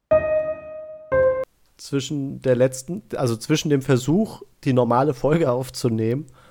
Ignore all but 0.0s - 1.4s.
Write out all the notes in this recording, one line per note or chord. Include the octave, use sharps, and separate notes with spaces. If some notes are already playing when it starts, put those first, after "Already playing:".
D#5
C5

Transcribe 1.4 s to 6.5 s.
zwischen der letzten, also zwischen dem Versuch, die normale Folge aufzunehmen